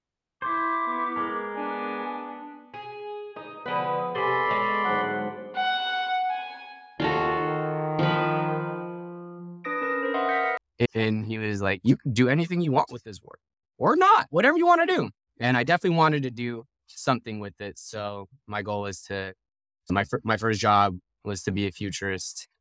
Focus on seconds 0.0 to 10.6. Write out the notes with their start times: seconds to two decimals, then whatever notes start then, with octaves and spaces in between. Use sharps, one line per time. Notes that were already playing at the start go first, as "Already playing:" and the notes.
0.42 E4 C5 D6
0.85 B3
1.16 G#3 A#4
1.54 B3 D4 G#5
2.74 G#4
3.36 D#4 D#5
3.66 D3 F3 B3 G#4 B4
4.15 C3 A4 D5 G#5 B5 C6
4.49 G#3 C#5
4.85 G#2 D3 F#3 F#5
5.56 F#5
6.30 G#5
7.00 D#2 F4 F#4 A4
7.36 D#3
7.99 F3 B4
9.64 D4 B4 D#6 A#6 D7
9.81 C#4 A#4 B4 A#6
10.03 A#4 C5
10.14 D#5 E5 F#5 C6 D#6
10.28 F6 G6 A#6 B6 C#7
10.41 B4 C#7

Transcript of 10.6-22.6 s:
And he was like, You can do anything you want with this work or not, whatever you want to do. And I definitely wanted to do something with it. So my goal was to, my, my first job was to be a futurist.